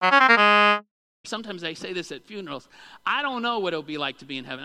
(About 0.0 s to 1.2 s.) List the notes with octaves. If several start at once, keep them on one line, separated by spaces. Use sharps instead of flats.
F#3
C#4
C4
A#3
G#3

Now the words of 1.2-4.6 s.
Sometimes I say this at funerals. I don't know what it'll be like to be in heaven.